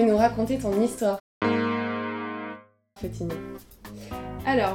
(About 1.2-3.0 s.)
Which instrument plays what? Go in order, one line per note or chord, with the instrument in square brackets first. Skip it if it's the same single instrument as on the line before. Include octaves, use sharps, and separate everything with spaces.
[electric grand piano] G#2 A#3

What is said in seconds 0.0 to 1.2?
nous raconter ton histoire